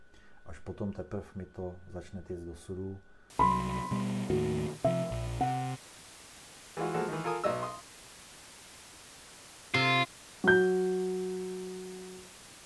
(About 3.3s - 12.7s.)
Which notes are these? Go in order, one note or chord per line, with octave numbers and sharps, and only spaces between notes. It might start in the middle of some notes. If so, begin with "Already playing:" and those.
C2 F#3 B5 C6
B2 G3
D#2 A2 D#3 F#4
C3 F3 E5
A#1
C3 F#5
E3 G#3 F4 F#4
F3 G#3 A#3 F#4 A4
D#3 E3
F4 A4 A#4 G#5 D#6
B1 F#3 D#5 E6
C6 D#6
C3 F4
F#3 G6